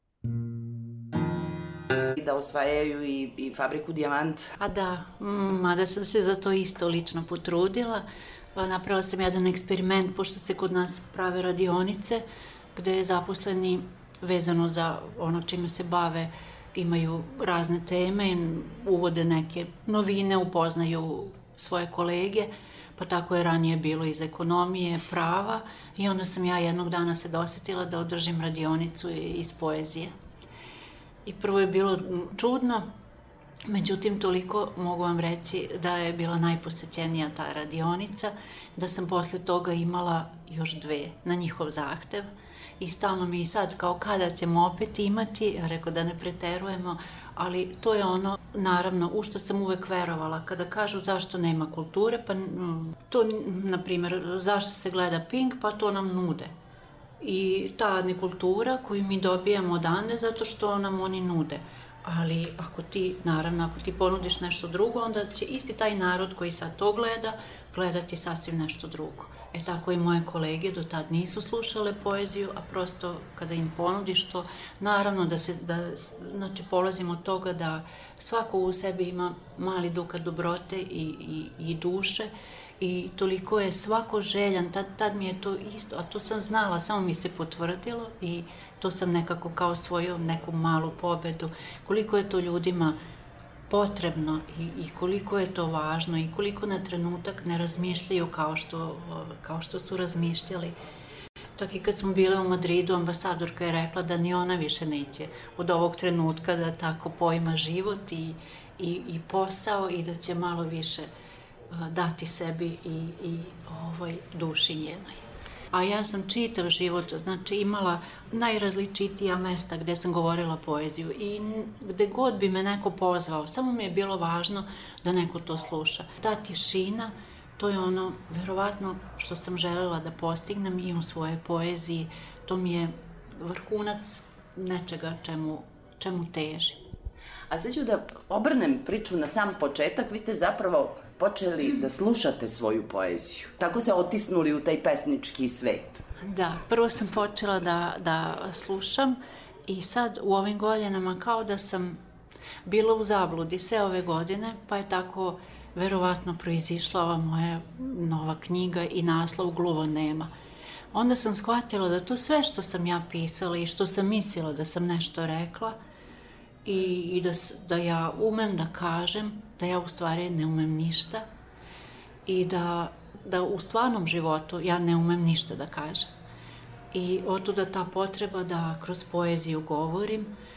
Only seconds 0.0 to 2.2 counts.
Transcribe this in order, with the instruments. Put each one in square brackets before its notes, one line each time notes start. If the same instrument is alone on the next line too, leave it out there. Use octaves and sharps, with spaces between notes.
[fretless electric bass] A#2
[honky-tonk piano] F2 D#3
[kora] C3